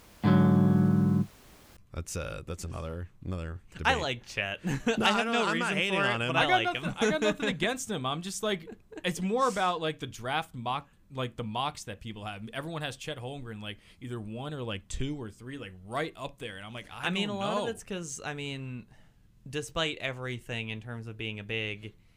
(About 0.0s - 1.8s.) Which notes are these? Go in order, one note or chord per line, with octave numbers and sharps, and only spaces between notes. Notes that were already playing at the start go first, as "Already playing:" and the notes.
G#2 D3 E3 F#3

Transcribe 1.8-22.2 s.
that's uh, that's another another. Debate. I like Chet. I have I no I'm reason not hating for on it, him. but I I, got like nothing. him. I got nothing against him. I'm just like, it's more about like the draft mock, like the mocks that people have. Everyone has Chet Holmgren like either one or like two or three, like right up there, and I'm like, I, I mean, a don't lot of it's because I mean, despite everything in terms of being a big,